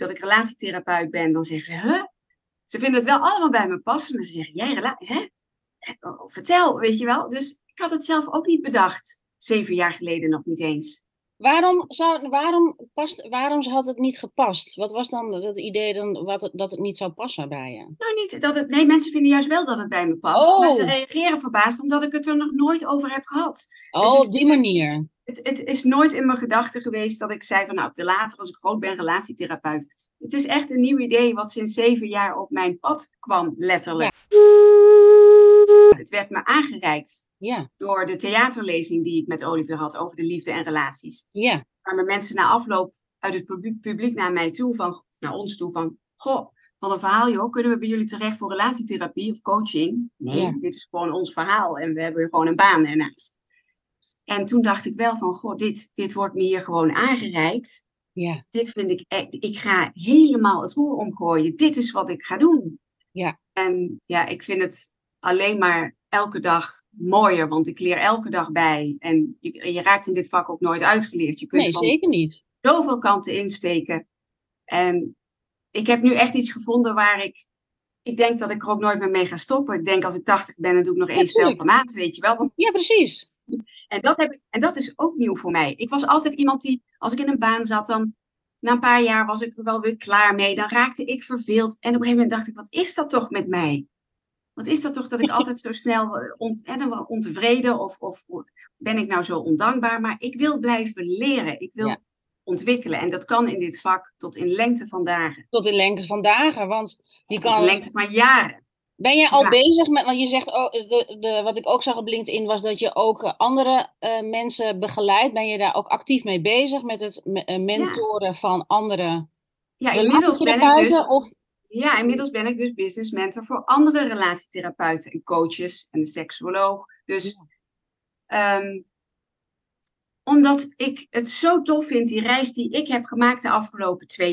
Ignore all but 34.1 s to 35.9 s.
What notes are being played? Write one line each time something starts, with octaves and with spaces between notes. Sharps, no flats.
G#4
G#4